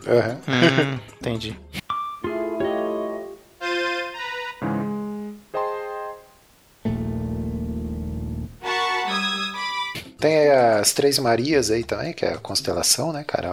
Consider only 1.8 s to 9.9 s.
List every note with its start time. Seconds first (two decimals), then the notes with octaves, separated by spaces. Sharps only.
1.90 D6
2.24 A3 E4 F4 G#4
2.60 F4 G4 C#5 D#5
3.60 F4 C5 G6 A6 D#7
4.13 B4 A#5
4.61 G#2 C#3 E3 G#3
4.80 G#3
5.54 G#4 C5 D#5 G5 A5 C6
6.85 D#1 A#1 A#2 A3
8.63 F#4 A#4 F#5 A5 B5 C#6
9.08 G3 D#6 E6 G#6
9.55 B5 D6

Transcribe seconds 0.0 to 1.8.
aham. Hum, entendi.